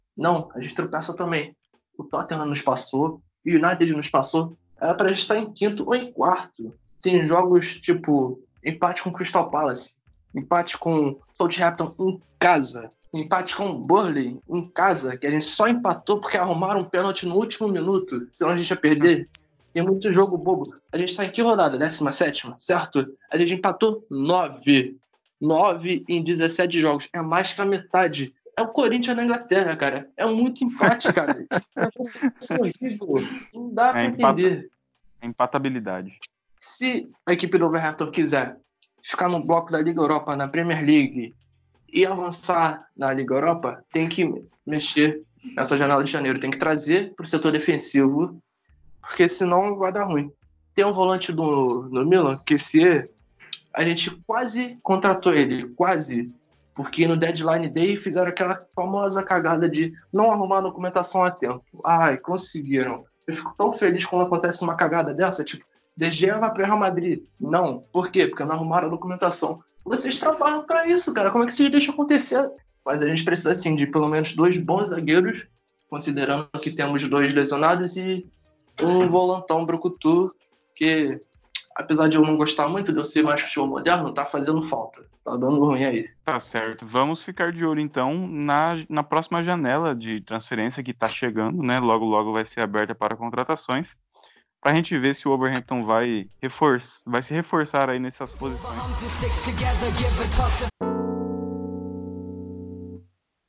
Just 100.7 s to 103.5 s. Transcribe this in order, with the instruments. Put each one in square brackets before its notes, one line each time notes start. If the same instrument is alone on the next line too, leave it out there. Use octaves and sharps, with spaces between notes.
[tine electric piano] F#2 B3 A4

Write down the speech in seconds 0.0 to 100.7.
Não, a gente tropeça também. O Tottenham nos passou, o United nos passou. Era pra gente estar em quinto ou em quarto. Tem jogos tipo empate com Crystal Palace, empate com Southampton em casa, empate com Burley em casa, que a gente só empatou porque arrumaram um pênalti no último minuto, senão a gente ia perder. Tem muito jogo bobo. A gente tá em que rodada? 17, certo? A gente empatou 9. 9 em 17 jogos. É mais que a metade. É o Corinthians na Inglaterra, cara. É muito empate, cara. é horrível. Não dá é pra empata, entender. É empatabilidade. Se a equipe do Overhampton quiser ficar no bloco da Liga Europa, na Premier League, e avançar na Liga Europa, tem que mexer nessa janela de janeiro. Tem que trazer para o setor defensivo porque senão vai dar ruim. Tem um volante do, do Milan, que se a gente quase contratou ele, quase, porque no deadline day fizeram aquela famosa cagada de não arrumar a documentação a tempo. Ai, conseguiram. Eu fico tão feliz quando acontece uma cagada dessa, tipo, DG vai para Real Madrid. Não. Por quê? Porque não arrumaram a documentação. Vocês trabalham para isso, cara. Como é que vocês deixam acontecer? Mas a gente precisa, assim, de pelo menos dois bons zagueiros, considerando que temos dois lesionados e um volantão brucutu que, apesar de eu não gostar muito de eu ser mais futebol moderno, tá fazendo falta. Tá dando ruim aí. Tá certo. Vamos ficar de olho, então, na, na próxima janela de transferência que tá chegando, né? Logo, logo vai ser aberta para contratações. Pra gente ver se o Overhampton vai, reforçar, vai se reforçar aí nessas posições.